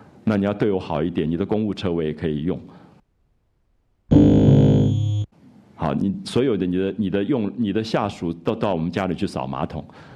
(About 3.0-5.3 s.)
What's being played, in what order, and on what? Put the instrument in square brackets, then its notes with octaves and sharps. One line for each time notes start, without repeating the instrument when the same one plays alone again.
[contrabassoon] G#1 [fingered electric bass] D2 G#3 D4 [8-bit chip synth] G#2
[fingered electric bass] C#3